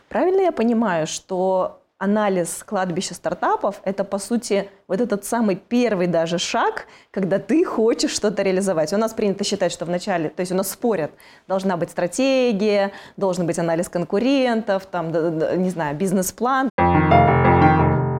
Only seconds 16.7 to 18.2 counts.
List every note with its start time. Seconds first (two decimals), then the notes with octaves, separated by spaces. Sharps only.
16.78 F2
16.94 D#3
17.11 F1 F5
17.28 F1
17.45 F2
17.61 D#3 G5
17.78 F1
17.94 F1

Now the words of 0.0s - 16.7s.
Правильно я понимаю, что анализ кладбища стартапов– это, по сути, вот этот самый первый даже шаг, когда ты хочешь что-то реализовать. У нас принято считать, что вначале, то есть у нас спорят, должна быть стратегия, должен быть анализ конкурентов, там, не знаю, бизнес-план.